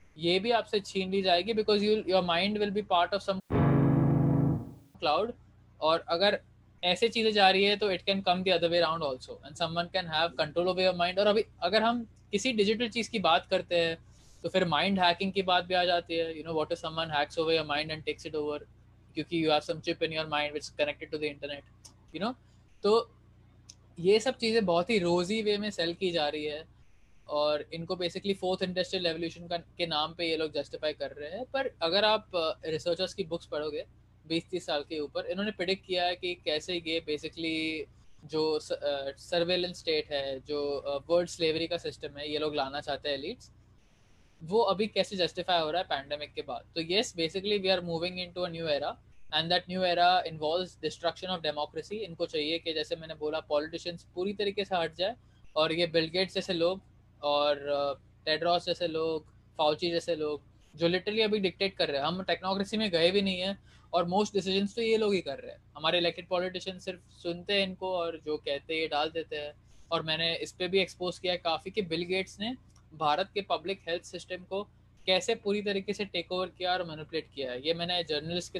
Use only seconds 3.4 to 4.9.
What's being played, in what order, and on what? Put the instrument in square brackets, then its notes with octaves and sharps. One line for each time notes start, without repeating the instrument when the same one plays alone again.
[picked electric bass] A1 E2 A#2 C#3